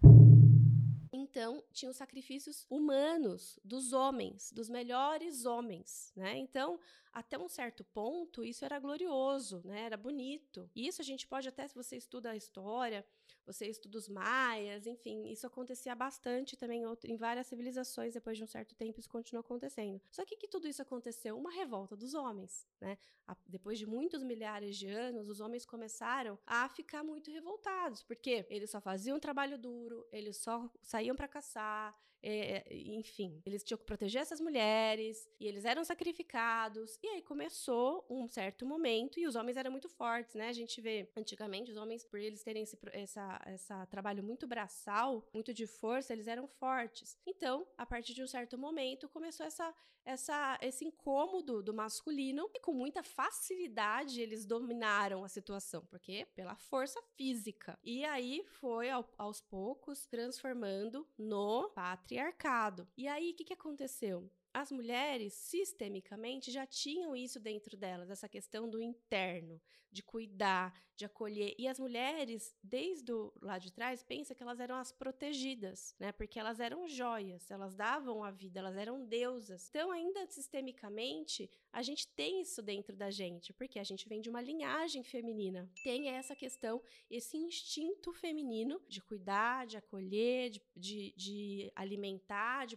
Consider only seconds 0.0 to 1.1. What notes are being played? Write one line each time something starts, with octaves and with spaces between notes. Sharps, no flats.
A#2 D3 D#3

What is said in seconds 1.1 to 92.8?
Então, tinham sacrifícios humanos dos homens, dos melhores homens, né? Então, até um certo ponto, isso era glorioso, né? Era bonito. Isso a gente pode até, se você estuda a história, você estuda os maias, enfim, isso acontecia bastante também em várias civilizações, depois de um certo tempo isso continua acontecendo. Só que que tudo isso aconteceu? Uma revolta dos homens, né? Depois de muitos milhares de anos, os homens começaram a ficar muito revoltados, porque eles só faziam trabalho duro, eles só saíam para caçar, é, enfim, eles tinham que proteger essas mulheres, e eles eram sacrificados, e aí começou um certo momento, e os homens eram muito fortes, né? A gente vê, antigamente, os homens, por eles terem esse, essa, essa trabalho muito braçal, muito de força, eles eram fortes. Então, a partir de um certo momento, começou essa, essa, esse incômodo do masculino, e com muita facilidade eles dominaram a situação, porque pela força física. E aí foi, ao, aos poucos, transformando no patriarcado. E aí, o que, que aconteceu? as mulheres, sistemicamente, já tinham isso dentro delas, essa questão do interno, de cuidar, de acolher. E as mulheres, desde o lá de trás, pensa que elas eram as protegidas, né? Porque elas eram joias, elas davam a vida, elas eram deusas. Então, ainda sistemicamente, a gente tem isso dentro da gente, porque a gente vem de uma linhagem feminina. Tem essa questão, esse instinto feminino de cuidar, de acolher, de, de, de alimentar, de